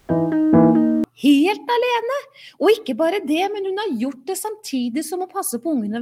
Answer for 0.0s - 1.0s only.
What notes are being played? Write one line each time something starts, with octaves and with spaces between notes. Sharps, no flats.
E3 D#4
D#4
E3 A#3
D#4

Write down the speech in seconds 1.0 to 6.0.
helt alene. Og ikke bare det, men hun har gjort det samtidig som å passe på ungene,